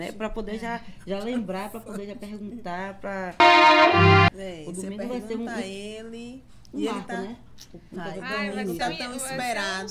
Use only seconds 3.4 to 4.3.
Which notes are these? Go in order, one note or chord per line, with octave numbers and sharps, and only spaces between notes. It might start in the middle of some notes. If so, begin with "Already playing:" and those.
Already playing: D#4 F4
G2 E3 F4 G4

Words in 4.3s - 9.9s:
É, o você domingo vai ser um, pergunta a ele um e ele tá... né? O- Ai, o Ai, vai domingo ser tá tão vai ser um esperado.